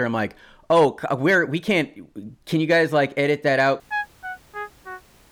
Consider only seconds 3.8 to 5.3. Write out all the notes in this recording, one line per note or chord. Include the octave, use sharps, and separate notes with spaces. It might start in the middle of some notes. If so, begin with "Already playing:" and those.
G#5
F#5
G#4
F#4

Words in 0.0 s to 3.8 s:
I'm like, oh uh, we're we can't can you guys like edit that out?